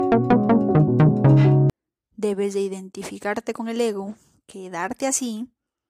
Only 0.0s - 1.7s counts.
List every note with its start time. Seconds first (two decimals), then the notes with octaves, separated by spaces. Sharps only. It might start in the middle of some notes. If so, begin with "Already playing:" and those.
Already playing: C#4 F#4
0.12 B2 A#3
0.30 G#3 B3
0.49 A#3 C#4
0.69 F#4
0.75 D#3
0.87 B2
1.00 D#3
1.06 G#3
1.24 C#3 D#4
1.44 F#4